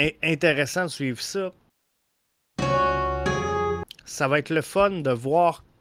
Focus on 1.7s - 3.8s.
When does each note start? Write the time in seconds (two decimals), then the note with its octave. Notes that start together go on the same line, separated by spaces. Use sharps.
2.59 C#2 C#4 F#4
3.26 F2 G#4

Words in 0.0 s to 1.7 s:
intéressant de suivre ça.